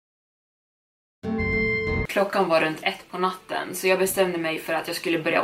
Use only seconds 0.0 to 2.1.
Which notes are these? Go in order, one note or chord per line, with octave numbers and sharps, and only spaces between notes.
C3 A3
F#2 A#2 C6
F3 A3
B1 F2 D#3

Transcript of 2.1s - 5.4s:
Klockan var runt ett på natten, så jag bestämde mig för att jag skulle börja